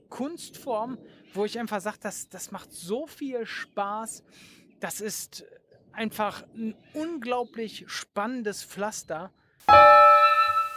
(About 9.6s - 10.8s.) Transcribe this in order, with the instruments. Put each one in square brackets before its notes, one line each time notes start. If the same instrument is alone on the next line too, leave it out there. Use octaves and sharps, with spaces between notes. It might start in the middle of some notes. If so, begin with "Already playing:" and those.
[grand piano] D5 G#5 [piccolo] E6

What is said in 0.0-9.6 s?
Kunstform, wo ich einfach sage, das, das macht so viel Spaß. Das ist einfach ein unglaublich spannendes Pflaster